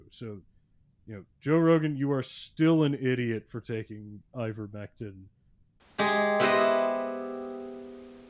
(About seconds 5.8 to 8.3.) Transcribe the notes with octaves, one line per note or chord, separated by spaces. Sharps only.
G#3 G4 G#4
B3 E4 G4 B4 C5 D#5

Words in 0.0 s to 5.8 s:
So, you know, Joe Rogan, you are still an idiot for taking ivermectin